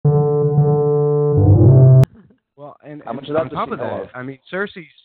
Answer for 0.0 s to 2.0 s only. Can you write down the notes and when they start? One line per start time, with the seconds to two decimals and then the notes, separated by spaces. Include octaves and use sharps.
0.05 D3
0.57 D3
1.37 G2
1.45 G#2
1.55 A#2
1.65 C3